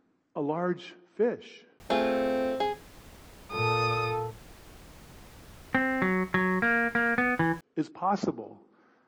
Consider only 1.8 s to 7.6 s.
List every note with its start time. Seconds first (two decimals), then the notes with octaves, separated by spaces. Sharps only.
1.90 A3 C4 F4 G#4
2.60 G#4
3.52 A#2 F4 A4 D#6
5.75 C4
6.02 F#3
6.34 F#3
6.62 A#3
6.95 A#3
7.18 B3
7.39 E3